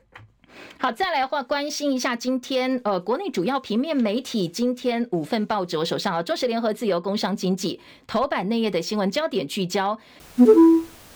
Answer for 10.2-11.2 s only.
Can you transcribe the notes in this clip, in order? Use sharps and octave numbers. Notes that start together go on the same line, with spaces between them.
B3
A4
E4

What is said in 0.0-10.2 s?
好，再来的话，关心一下今天呃，国内主要平面媒体今天五份报纸我手上啊，中时联合、自由、工商、经济头版内页的新闻焦点聚焦。